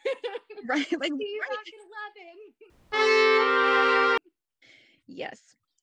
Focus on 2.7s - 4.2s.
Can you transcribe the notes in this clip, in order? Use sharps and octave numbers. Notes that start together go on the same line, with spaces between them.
C4 G4 A4
A#4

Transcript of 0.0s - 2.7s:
right? Like, See you right. back at